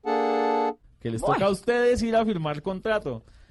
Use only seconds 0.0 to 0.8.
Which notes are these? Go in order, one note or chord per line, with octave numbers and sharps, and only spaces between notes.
A#3 D4 G#4 A4 F#5 A5